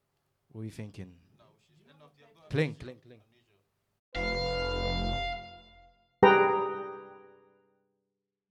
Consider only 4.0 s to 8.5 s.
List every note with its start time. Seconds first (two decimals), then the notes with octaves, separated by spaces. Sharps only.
4.16 F1 B4 F5
6.23 G3 G4 G#4 B4 G5 A#5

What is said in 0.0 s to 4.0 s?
What are you thinking? Clink, clink, clink.